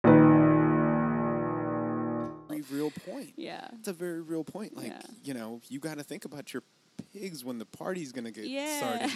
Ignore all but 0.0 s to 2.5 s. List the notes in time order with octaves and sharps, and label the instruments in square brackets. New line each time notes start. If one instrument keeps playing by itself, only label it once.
[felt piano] A#1 D#3 B4